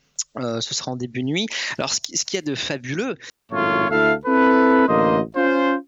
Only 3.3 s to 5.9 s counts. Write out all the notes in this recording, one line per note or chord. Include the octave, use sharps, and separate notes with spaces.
G#1 F#2 A2 A3 F4 C#5
D2 E4 A4 E5 F5
C4 E4 A4 B4
A1 D3 A#3 C5 D#5
C#4 F4 C5